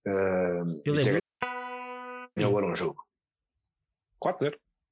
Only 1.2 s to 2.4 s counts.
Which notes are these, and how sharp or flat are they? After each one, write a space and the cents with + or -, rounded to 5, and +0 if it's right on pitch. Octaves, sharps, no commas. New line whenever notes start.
B3 +15 B4 -5